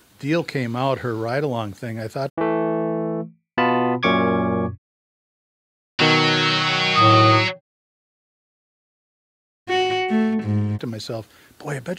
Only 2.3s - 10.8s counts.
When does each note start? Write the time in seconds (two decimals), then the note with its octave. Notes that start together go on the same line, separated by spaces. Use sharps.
2.38 E3 A3
3.58 B2 B3 F4 A5 B5
4.03 F#2 A#2 C#4 C#6 D6 G#6
6.00 B2 D#3 F#3
6.96 A2 D#6
9.69 F#4
10.09 A3
10.43 G#2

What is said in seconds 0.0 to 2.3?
deal came out, her ride-along thing, I thought